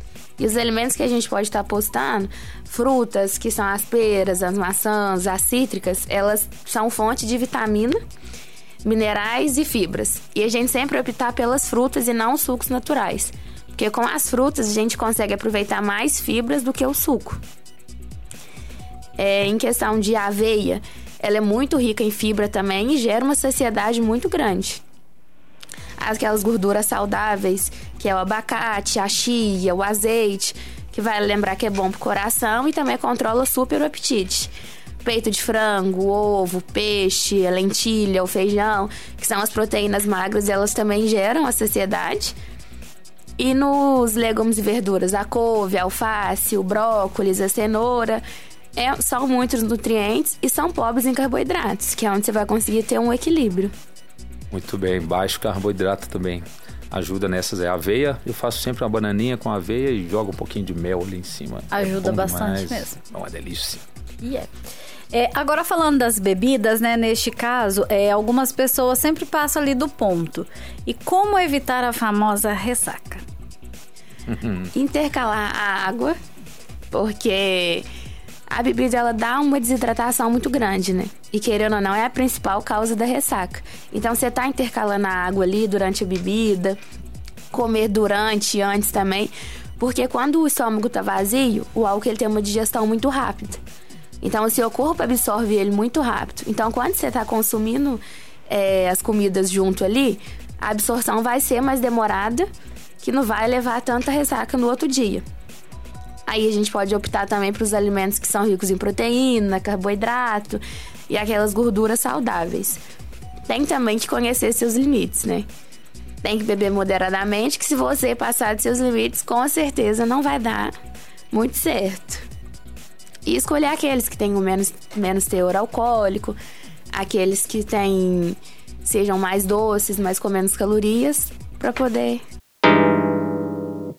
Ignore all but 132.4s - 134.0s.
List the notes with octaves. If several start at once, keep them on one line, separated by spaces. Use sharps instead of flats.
G2 E3 G#3 D#4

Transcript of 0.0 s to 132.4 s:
E os alimentos que a gente pode estar postando, frutas, que são as peras, as maçãs, as cítricas, elas são fonte de vitamina, minerais e fibras. E a gente sempre optar pelas frutas e não sucos naturais. Porque com as frutas a gente consegue aproveitar mais fibras do que o suco. É, em questão de aveia, ela é muito rica em fibra também e gera uma saciedade muito grande. Aquelas gorduras saudáveis, que é o abacate, a chia, o azeite, que vai lembrar que é bom pro coração e também controla super o apetite. Peito de frango, ovo, peixe, a lentilha, o feijão, que são as proteínas magras, elas também geram a saciedade. E nos legumes e verduras, a couve, a alface, o brócolis, a cenoura, é, são muitos nutrientes e são pobres em carboidratos, que é onde você vai conseguir ter um equilíbrio. Muito bem, baixo carboidrato também ajuda nessas. É aveia, eu faço sempre uma bananinha com aveia e jogo um pouquinho de mel ali em cima. Ajuda é bastante demais. mesmo. É uma delícia. E é. É, agora falando das bebidas, né? Neste caso, é, algumas pessoas sempre passam ali do ponto. E como evitar a famosa ressaca? Intercalar a água, porque a bebida ela dá uma desidratação muito grande, né? E querendo ou não, é a principal causa da ressaca. Então você tá intercalando a água ali durante a bebida, comer durante e antes também, porque quando o estômago tá vazio, o álcool ele tem uma digestão muito rápida. Então o seu corpo absorve ele muito rápido. Então quando você tá consumindo é, as comidas junto ali, a absorção vai ser mais demorada, que não vai levar tanta ressaca no outro dia. Aí a gente pode optar também para os alimentos que são ricos em proteína, carboidrato e aquelas gorduras saudáveis. Tem também que conhecer seus limites, né? Tem que beber moderadamente, que se você passar de seus limites, com certeza não vai dar muito certo. E escolher aqueles que tenham menos, menos teor alcoólico, aqueles que têm sejam mais doces, mas com menos calorias, para poder